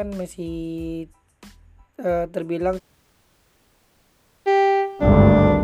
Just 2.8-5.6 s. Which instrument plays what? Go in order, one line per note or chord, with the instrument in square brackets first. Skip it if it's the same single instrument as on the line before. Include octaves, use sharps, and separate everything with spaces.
[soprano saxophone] G4
[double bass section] G#1 D2 G2 [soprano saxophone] D4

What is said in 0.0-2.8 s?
kan masih uh, terbilang